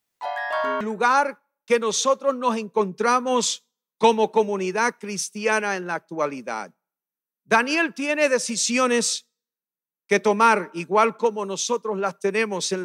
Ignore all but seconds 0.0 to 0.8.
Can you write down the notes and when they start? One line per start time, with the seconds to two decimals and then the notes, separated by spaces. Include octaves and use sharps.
0.21 D5 F5 F#5 A5 B5
0.36 G#6 A#6
0.51 D#5 A#5 B5 C#6 F6 G6
0.64 C4 G#4 F6